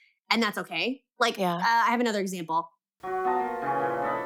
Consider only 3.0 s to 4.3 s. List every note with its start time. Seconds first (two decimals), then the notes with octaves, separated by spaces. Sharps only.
3.03 F#3 F#4
3.25 B3 F4 A5 A#5
3.39 A#3
3.62 C#3 E3 C#4
3.79 A#2 F3 E4
4.02 D4 A4 D#5 B5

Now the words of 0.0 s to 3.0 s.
and that's okay. Like yeah. uh, I have another example.